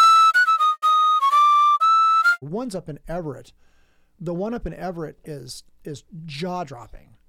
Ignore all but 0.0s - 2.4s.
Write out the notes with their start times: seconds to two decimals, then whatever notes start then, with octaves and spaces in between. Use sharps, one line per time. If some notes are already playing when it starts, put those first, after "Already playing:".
Already playing: E6
0.34 F#6
0.47 E6
0.59 D#6
0.83 D#6
1.21 C#6
1.31 D6
1.81 E6
2.24 F6